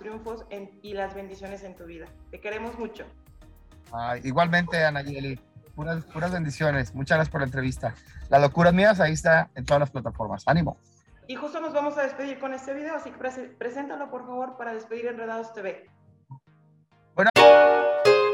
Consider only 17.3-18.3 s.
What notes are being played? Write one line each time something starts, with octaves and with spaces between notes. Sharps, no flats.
D4 F#4 A#4 G#5
G#4 C5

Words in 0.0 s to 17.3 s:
triunfos en, y las bendiciones en tu vida. Te queremos mucho. Ah, igualmente, Anayeli, puras, puras bendiciones. Muchas gracias por la entrevista. La locura mías ahí está en todas las plataformas. Ánimo. Y justo nos vamos a despedir con este video, así que preséntalo por favor para despedir Enredados TV. Bueno